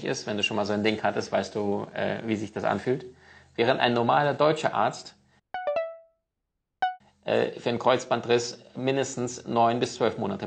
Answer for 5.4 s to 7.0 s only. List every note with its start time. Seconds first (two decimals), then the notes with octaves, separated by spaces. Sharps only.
5.54 F#5
5.67 D5
5.76 E5
6.82 F#5